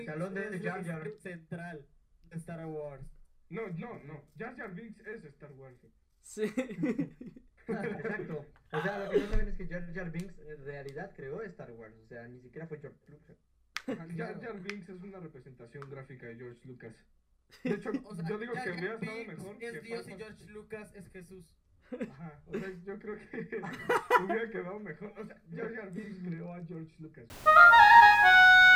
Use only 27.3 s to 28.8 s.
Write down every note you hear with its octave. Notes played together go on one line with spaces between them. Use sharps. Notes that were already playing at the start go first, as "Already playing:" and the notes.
D#5
F5
A#5
G#5
A#5
G#5
F#5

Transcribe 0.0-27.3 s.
Salón de Jar Jar. central de Star Wars. No, no, no, Jar Jar Binks es Star Wars. Sí. Exacto. O sea, lo que no saben es que Jar Jar Binks en realidad creó Star Wars. O sea, ni siquiera fue George Lucas. Jar Jar Binks es una representación gráfica de George Lucas. De hecho, O sea, yo digo que hubiera estado mejor Es que Dios y George Lucas es Jesús. Ajá, o sea, yo creo que hubiera quedado mejor. O sea, Jar Binks creó a George Lucas.